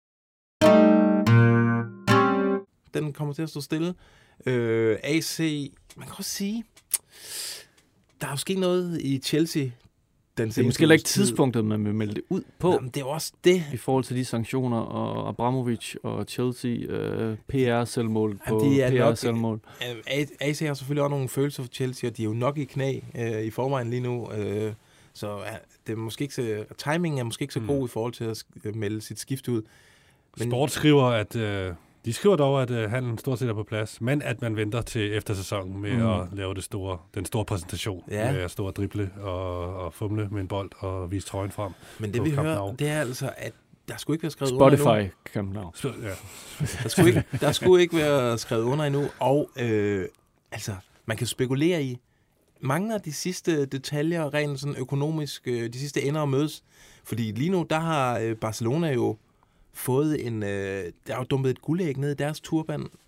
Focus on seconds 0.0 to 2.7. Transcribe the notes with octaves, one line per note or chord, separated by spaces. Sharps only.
G3 A3 D#4
A#2
G3 C4 C#4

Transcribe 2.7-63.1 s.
Den kommer til at stå stille. Øh, AC, man kan også sige, der er jo sket noget i Chelsea. Den Det er måske heller ikke tidspunktet, man vil melde det ud på. Jamen, det er også det. I forhold til de sanktioner og Abramovic og Chelsea, øh, PR-selvmål på er PR-selvmål. Øh, A- AC har selvfølgelig også nogle følelser for Chelsea, og de er jo nok i knæ øh, i forvejen lige nu. Øh, så øh, det er måske ikke så, timingen er måske ikke så Mm. god i forhold til at melde sit skift ud. Men... Sport skriver, at øh, de skriver dog, at øh, handlen stort set er på plads, men at man venter til eftersæsonen med Mm. at lave det store, den store præsentation. Ja. Med at stå og drible og, og fumle med en bold og vise trøjen frem. Men det vi Camp hører, det er altså, at der skulle ikke være skrevet under Spotify endnu. Camp Nou. Så, ja. Der skulle, ikke, der skulle ikke være skrevet under endnu. Og øh, altså, man kan spekulere i, mange af de sidste detaljer, rent sådan økonomisk, øh, de sidste ender at mødes. Fordi lige nu, der har øh, Barcelona jo fået en, øh, der er jo dumpet et guldæg ned i deres turban,